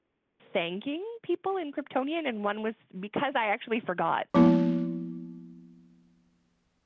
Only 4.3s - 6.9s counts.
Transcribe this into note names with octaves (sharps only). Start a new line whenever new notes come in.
F3 G#3 A#3 B3 E4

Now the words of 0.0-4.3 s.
thanking people in Kryptonian, and one was because I actually forgot.